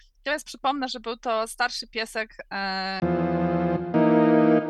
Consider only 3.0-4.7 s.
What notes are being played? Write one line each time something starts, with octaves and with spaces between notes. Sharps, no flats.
E2 F3
E3 A#3 D#4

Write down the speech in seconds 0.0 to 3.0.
Natomiast przypomnę, że był to starszy piesek yy,